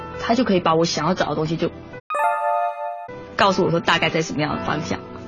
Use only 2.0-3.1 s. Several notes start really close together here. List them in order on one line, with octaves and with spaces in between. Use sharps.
D#6 D5 A5 F5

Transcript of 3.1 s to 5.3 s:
告诉我说大概在什么样的方向，